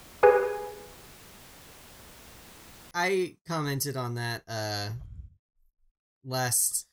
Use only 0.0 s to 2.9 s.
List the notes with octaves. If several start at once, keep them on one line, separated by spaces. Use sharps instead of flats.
G4 G#4 B4 G#5 G#6